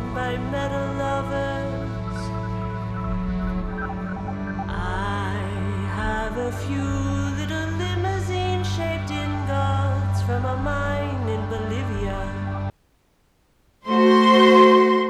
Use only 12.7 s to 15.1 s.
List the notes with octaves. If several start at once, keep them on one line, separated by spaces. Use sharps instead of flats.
A3 F#4 C5 C6